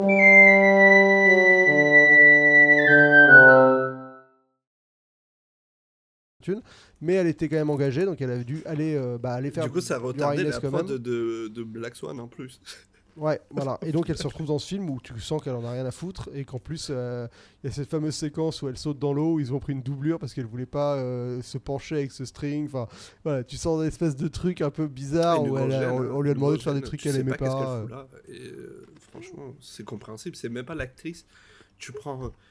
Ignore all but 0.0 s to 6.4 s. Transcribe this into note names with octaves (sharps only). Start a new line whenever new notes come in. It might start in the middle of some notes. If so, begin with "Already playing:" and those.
Already playing: G3
D7
C7
B6
F#3
D3
D3
B6
A6
D3 G6
G6
C3 F#6
E6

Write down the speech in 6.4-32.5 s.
thune, mais elle était quand même engagée, donc elle a dû aller, euh, bah, aller faire Du coup, ça retardait Highness la prod de, de Black Swan en plus. Ouais, voilà. Et donc elle se retrouve dans ce film où tu sens qu'elle en a rien à foutre et qu'en plus euh, il y a cette fameuse séquence où elle saute dans l'eau où ils ont pris une doublure parce qu'elle voulait pas euh, se pencher avec ce string. Enfin, voilà, tu sens une espèce de truc un peu bizarre où elle on, on lui a demandé de faire des trucs qu'elle aimait pas. pas. euh. fout là. Et euh, franchement, c'est compréhensible. C'est même pas l'actrice. Tu prends.